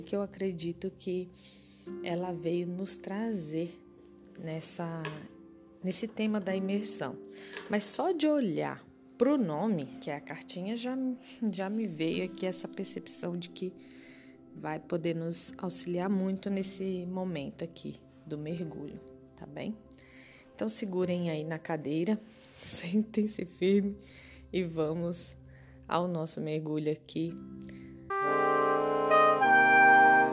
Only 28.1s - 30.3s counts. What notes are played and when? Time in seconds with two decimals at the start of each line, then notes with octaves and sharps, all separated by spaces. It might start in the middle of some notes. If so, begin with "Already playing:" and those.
Already playing: G4
28.23 D3 G#3 C4
29.11 D#5
29.40 C3 D#3 A#3 G5